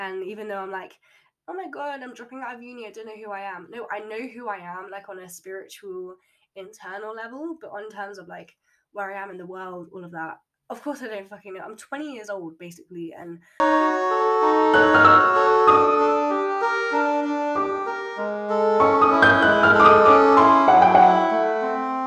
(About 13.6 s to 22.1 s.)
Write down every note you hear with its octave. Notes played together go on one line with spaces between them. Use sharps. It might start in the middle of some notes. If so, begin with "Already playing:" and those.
Already playing: D#4 C#5 F#6
F#4
A4
D#4
C#5 F#6
F6
F#4 E6
A4
D4 D#6
D4
G4
A#4
D4
D4
G4 D6
A#4
G#3
A4
C#4 C#6
D#6
E4
G6
G#3 F#6
F6
A4
D6
D#6
C#4 D6
E4 C6
F#3 F#5
G5
E4 F#5
A3
C4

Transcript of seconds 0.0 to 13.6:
And even though I'm like, oh my god, I'm dropping out of uni, I don't know who I am. No, I know who I am, like on a spiritual internal level, but on terms of like where I am in the world, all of that. Of course, I don't fucking know. I'm 20 years old, basically, and